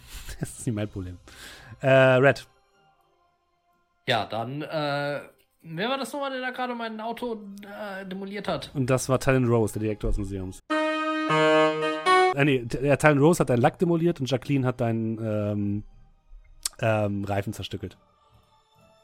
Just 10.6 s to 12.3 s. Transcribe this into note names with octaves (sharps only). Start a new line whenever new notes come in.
D#4
D#3
D#4
F#4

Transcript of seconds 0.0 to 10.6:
das ist nicht mein Problem. Äh, Red. Ja, dann, äh, wer war das nochmal, der da gerade mein Auto äh, demoliert hat? Und das war Talon Rose, der Direktor des Museums.